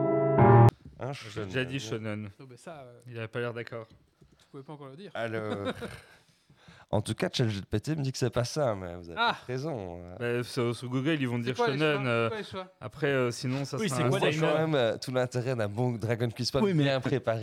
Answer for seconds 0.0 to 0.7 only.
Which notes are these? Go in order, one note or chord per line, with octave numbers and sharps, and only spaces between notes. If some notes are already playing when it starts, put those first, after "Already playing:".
Already playing: C#3 G3 E4
A#2 G3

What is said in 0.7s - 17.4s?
Un J'ai shonen. déjà dit shonen. Oh, bah ça, euh, Il avait pas l'air d'accord. tu pouvais pas encore le dire. Alors. En tout cas, ChatGPT me dit que c'est pas ça, mais vous avez Ah. raison. Bah, sur, sur Google, ils vont dire quoi les shonen. choix euh, quoi les choix Après, euh, sinon, ça Oui, sera c'est quand même euh, tout l'intérêt d'un bon Dragon Quest pas Oui, mais- bien préparé.